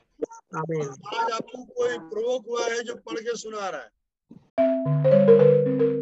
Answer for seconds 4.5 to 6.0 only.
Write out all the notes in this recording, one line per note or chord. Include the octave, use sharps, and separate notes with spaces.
C4 E5
D3
C5
G3 C#5
A#4
D3 B4
C4
A#4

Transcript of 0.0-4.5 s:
आज आपको कोई प्रोवोक हुआ है जो पढ़ के सुना रहा है?